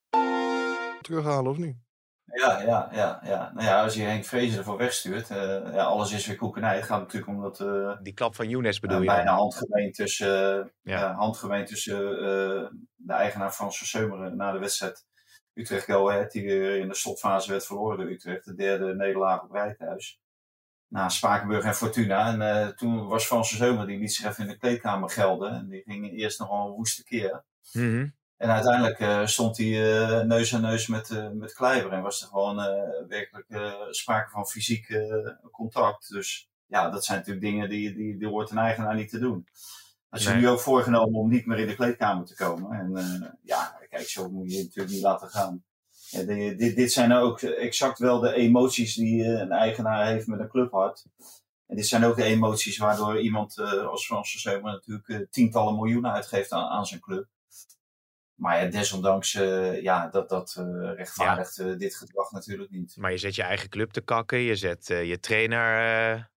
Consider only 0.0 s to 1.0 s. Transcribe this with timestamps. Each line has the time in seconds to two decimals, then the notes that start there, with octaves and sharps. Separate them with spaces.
0.14 C4 F4 A#4 A5